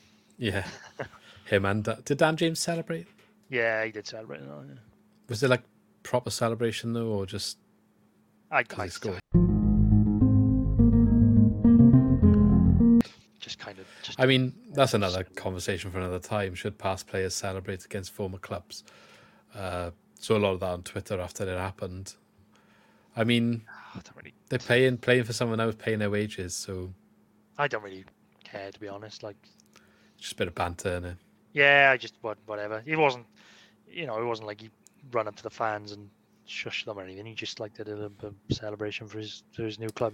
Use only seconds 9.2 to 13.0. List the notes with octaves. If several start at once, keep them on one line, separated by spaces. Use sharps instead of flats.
G#1 F3
G#2
G#1
G#1
G#2
G#2
G#2 C4
G#2
G#1
G#1
G#1 A#3
G#1 A#3
G#2 A#3
G#2
G#2
G#2
F1 A#3
C3 A#3
C3 C4
F1
F2 G#3
F1
F2
F1
A#3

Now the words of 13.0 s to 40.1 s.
I just kind of. Just, I mean, that's another conversation for another time. Should past players celebrate against former clubs? Uh, saw a lot of that on Twitter after it happened. I mean, ah, I don't really. they're paying playing for someone else, paying their wages, so I don't really care to be honest. Like, just a bit of banter. Innit? yeah, I just what whatever. It wasn't, you know, it wasn't like he run up to the fans and shush them or anything. He just like did a little bit of celebration for his for his new club.